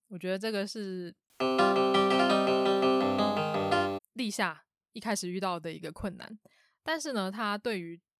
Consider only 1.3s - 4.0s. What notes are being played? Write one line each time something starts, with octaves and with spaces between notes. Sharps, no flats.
C3
G3 F4
C3
G3 G4
C3 G4
F4
G3 D#4
C3
G3
C3
G2
G#3
D#3
G2
G2 F4